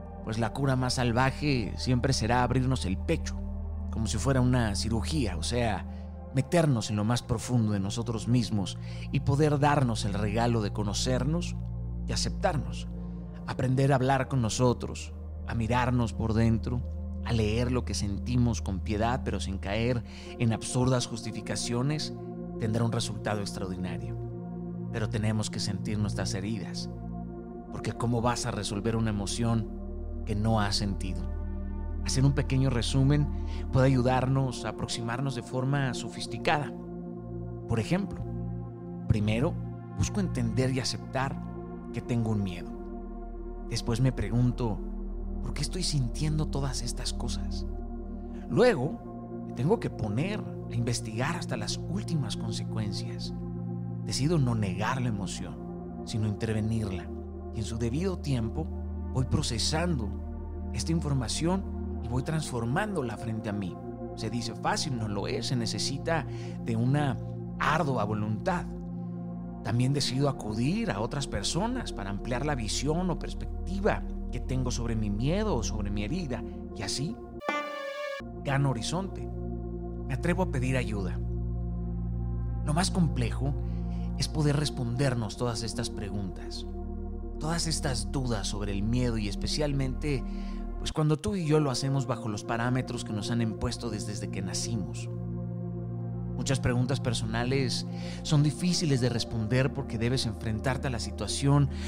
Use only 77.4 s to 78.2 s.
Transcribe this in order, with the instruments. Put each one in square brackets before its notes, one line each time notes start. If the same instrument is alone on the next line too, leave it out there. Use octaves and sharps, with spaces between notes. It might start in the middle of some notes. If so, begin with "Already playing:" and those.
Already playing: [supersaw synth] D5
[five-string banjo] D4 [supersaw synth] C#5